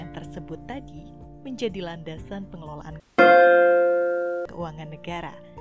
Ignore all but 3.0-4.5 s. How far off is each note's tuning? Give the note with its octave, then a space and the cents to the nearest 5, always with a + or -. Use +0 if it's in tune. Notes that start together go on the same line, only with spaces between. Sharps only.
F4 +0 C5 +0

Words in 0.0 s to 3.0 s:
yang tersebut tadi menjadi landasan pengelolaan